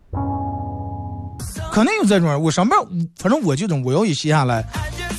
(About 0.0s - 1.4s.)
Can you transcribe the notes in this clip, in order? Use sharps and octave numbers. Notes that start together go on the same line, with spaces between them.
E2 G2 B2 C#4